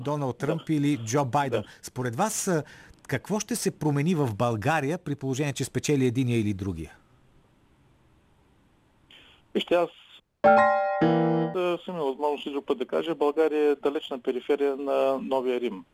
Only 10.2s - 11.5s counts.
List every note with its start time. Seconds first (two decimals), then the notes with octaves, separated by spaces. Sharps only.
10.44 A3 D5 G5 F6
10.57 G#5 C6 A#6
11.01 E3 A#3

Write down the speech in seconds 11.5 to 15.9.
съм имал възможност и друг път да кажа, България е далечна периферия на Новия Рим,